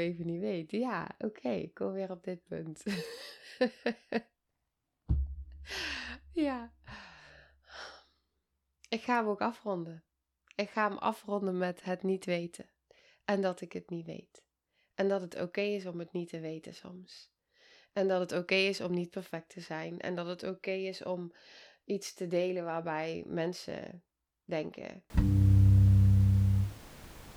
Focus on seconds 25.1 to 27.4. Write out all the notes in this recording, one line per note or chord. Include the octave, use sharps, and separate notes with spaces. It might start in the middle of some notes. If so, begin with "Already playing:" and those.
C2 G2